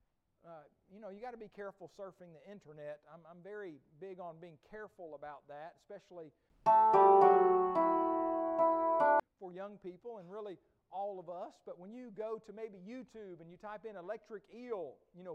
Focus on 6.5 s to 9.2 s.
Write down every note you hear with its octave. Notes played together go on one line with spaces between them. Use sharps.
A3 A4
G3 G4
F#3 F#4
E4
E4
D4